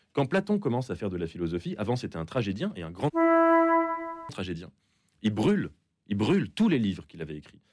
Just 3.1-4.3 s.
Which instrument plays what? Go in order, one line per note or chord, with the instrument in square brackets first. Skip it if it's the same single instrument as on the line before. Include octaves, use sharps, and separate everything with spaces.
[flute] E4